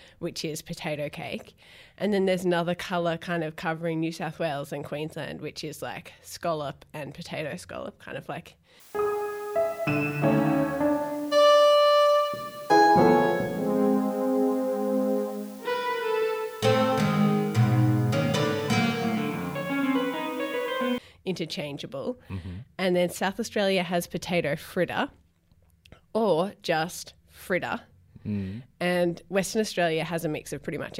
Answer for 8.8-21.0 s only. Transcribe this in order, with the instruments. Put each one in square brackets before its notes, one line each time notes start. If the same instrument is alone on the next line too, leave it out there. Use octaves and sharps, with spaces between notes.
[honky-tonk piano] G#4 D#6
E5
D3 D#7 E7
D#2 D#3 A3 C#4
[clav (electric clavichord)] D4
[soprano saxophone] D5
[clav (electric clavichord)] E4 G#4 B4 [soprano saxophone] G#5
[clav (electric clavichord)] F3 B3 A4 [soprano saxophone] C#5
[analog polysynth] G#3 C4
[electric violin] A#4 B4
A4
[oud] A3 C4
D#3 G#3
G#2 B2
D#3 A#3 C#4
D3 D4 B4
F#3 A#3
[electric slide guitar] A2
D3
F2
C#5
C#4
C4
B4
D#4
C#5
B4
C5
B3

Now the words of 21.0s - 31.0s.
interchangeable. And then South Australia has potato fritter or just fritter. Mm. And Western Australia has a mix of pretty much